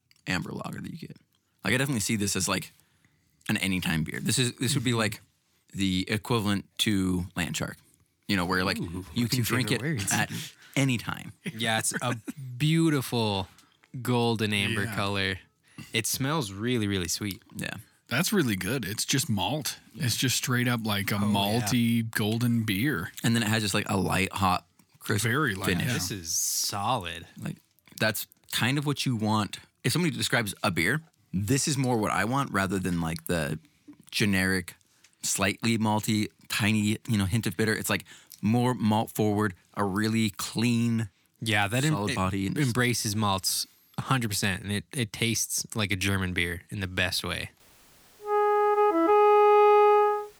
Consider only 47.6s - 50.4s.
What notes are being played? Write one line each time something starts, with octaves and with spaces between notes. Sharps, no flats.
G#4
G#4
E4
G#4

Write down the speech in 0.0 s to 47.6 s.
amber lager that you get. Like I definitely see this as like an anytime beer. This is this would be like the equivalent to Land Shark. You know, where like you can drink it words? at any time. Yeah, it's a beautiful golden amber Yeah. color. It smells really, really sweet. Yeah. That's really good. It's just malt. It's just straight up like Oh, a malty golden beer. And then it has just like a light, hot, crisp Very light, finish. yeah. This is solid. Like that's kind of what you want. If somebody describes a beer, this is more what I want rather than like the generic, slightly malty, tiny, you know, hint of bitter. It's like more malt forward, a really clean. Yeah, that em- Solid it body and embraces malts 100%, and it, it tastes like a German beer in the best way.